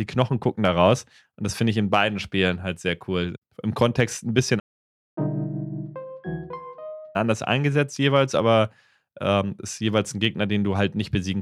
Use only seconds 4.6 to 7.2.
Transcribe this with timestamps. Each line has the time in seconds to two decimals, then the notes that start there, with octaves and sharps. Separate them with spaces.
5.17 B2 D3 F#3 G3 D#4 E4
5.96 C5
6.24 D2 E3 F#3 F#4 G#6
6.50 B4 C6
6.78 D#5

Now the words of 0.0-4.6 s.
die Knochen gucken da raus. Und das finde ich in beiden Spielen halt sehr cool. Im Kontext ein bisschen